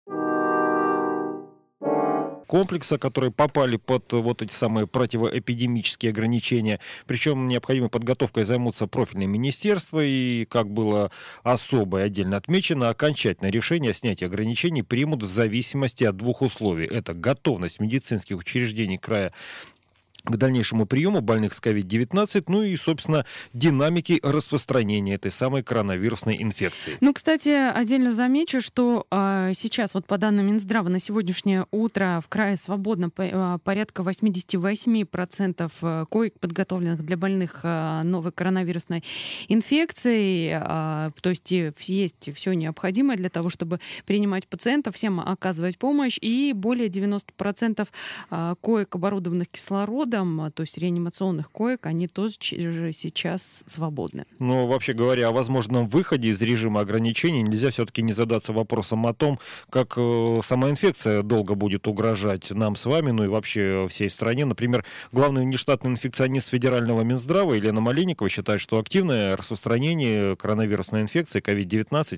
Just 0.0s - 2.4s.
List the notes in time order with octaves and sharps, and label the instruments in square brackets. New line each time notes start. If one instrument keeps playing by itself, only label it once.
[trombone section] B2 D#3 G3 D#4 G4
D3 D#3 G3 A3 C#4 D4